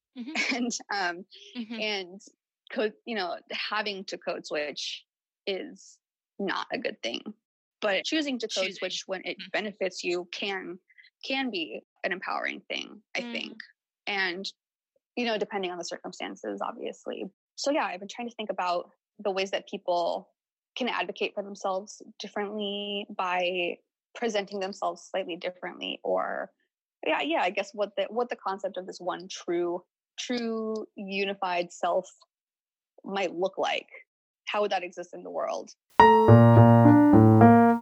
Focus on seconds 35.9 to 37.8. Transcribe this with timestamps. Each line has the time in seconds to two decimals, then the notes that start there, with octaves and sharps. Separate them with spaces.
36.00 A3 A#5
36.28 A#2
36.57 A#2
36.85 D4
37.13 A2
37.41 A#3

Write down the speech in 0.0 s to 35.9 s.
mm-hmm. and um mm-hmm. and code you know having to code switch is not a good thing but choosing to code choosing. switch when it mm-hmm. benefits you can can be an empowering thing i mm. think and you know depending on the circumstances obviously so yeah i've been trying to think about the ways that people can advocate for themselves differently by presenting themselves slightly differently or yeah yeah i guess what the what the concept of this one true true unified self might look like how would that exist in the world